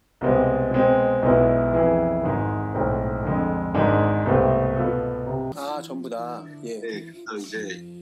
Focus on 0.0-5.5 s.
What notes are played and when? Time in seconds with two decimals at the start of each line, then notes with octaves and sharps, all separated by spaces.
0.21 C2 B2 G#3 C4
0.71 B2 G#3 C4
1.23 B1 B2 G#3 B3 E4
1.73 F2 E3 B3 E4 G#4
2.23 G#1 G#2 G#3
2.74 B1 A2 G#3 C4
3.25 F2 D3 G#3
3.74 G#1 G#2 G#3 D4
4.26 C2 B2 A3 C4
4.76 B2 B3 F4 A4
5.27 C3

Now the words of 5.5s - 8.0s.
아, 전부 다. 예. 네, 그래서 이제